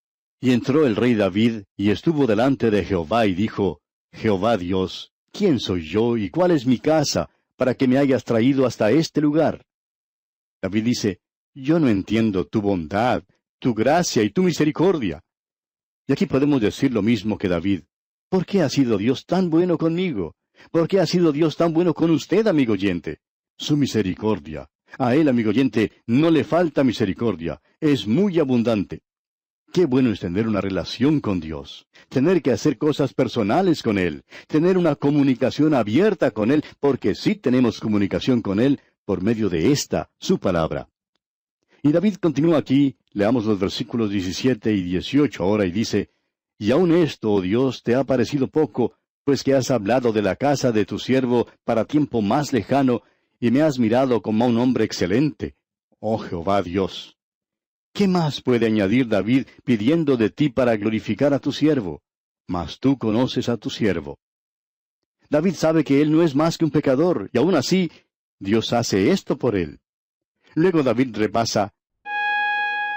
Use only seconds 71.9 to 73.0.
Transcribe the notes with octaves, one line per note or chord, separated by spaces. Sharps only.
G#5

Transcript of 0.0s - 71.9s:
Y entró el rey David y estuvo delante de Jehová y dijo, Jehová Dios, ¿quién soy yo y cuál es mi casa para que me hayas traído hasta este lugar? David dice, Yo no entiendo tu bondad, tu gracia y tu misericordia. Y aquí podemos decir lo mismo que David. ¿Por qué ha sido Dios tan bueno conmigo? ¿Por qué ha sido Dios tan bueno con usted, amigo oyente? Su misericordia, a él, amigo oyente, no le falta misericordia, es muy abundante. Qué bueno es tener una relación con Dios, tener que hacer cosas personales con Él, tener una comunicación abierta con Él, porque sí tenemos comunicación con Él por medio de esta, su palabra. Y David continúa aquí, leamos los versículos 17 y 18 ahora y dice, Y aun esto, oh Dios, te ha parecido poco, pues que has hablado de la casa de tu siervo para tiempo más lejano, y me has mirado como a un hombre excelente. Oh Jehová Dios. ¿Qué más puede añadir David pidiendo de ti para glorificar a tu siervo? Mas tú conoces a tu siervo. David sabe que él no es más que un pecador, y aún así, Dios hace esto por él. Luego David repasa,